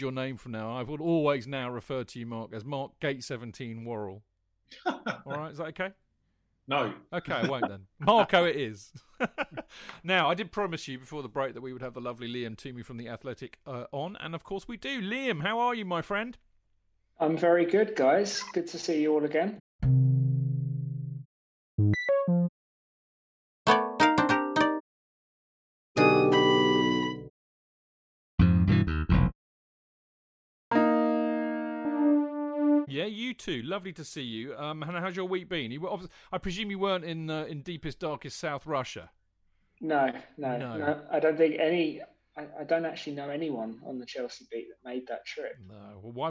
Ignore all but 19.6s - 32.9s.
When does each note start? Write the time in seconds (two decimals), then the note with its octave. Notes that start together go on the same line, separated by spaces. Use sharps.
19.82 C3 D#3
21.78 G#2
21.94 B6
22.09 C#5
22.28 F3
23.67 A3 B3 C#5 D5
24.00 D#4 A#4 F5
24.18 C4 D4
24.29 D4 G4 A#4
24.56 D#4 D5
25.97 B1 B2 D3 G4 G#4 D#6
26.32 B5
28.39 F2 G#2 F3
28.67 G2 B2 D3 E3
28.87 D#2
29.09 F1 B1 E2
30.71 A#3 D#4
31.85 D4